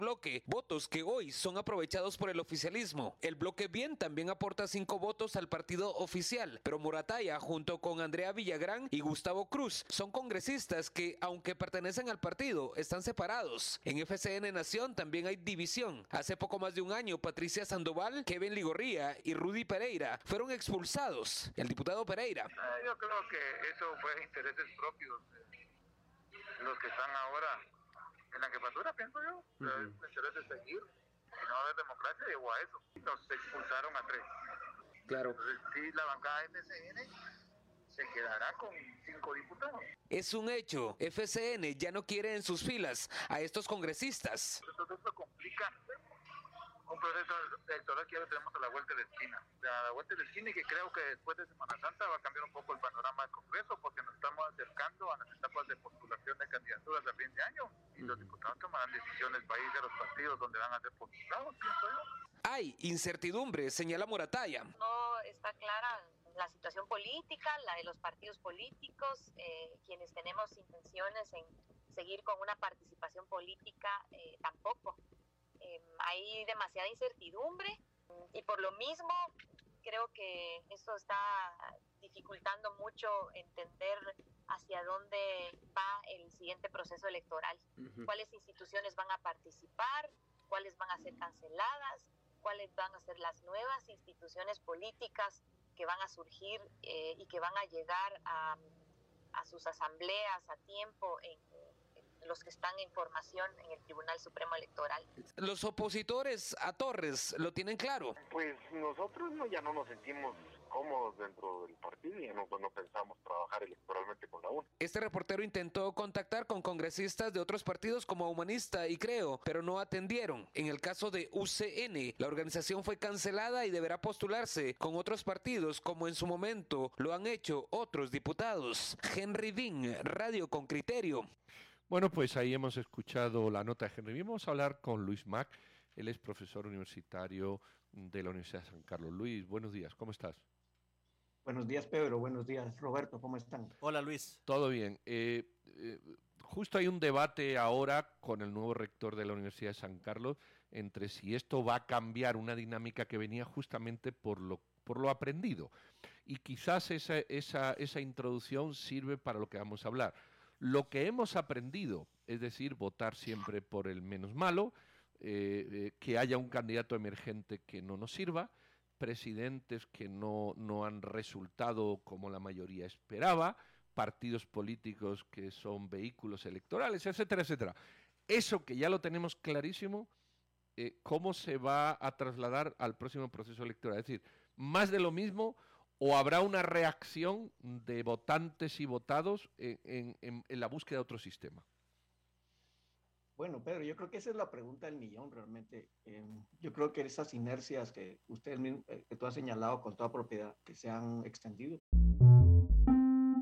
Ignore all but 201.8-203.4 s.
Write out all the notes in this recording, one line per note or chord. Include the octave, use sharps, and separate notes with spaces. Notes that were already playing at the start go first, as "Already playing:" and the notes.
A#1
B2
F2
G#1
C4